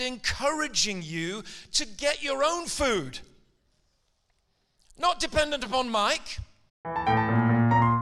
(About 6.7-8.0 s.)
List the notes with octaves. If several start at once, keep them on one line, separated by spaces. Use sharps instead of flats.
E3
A5
A2 G5
A5
A#2
A#2
A#2 A#5
C6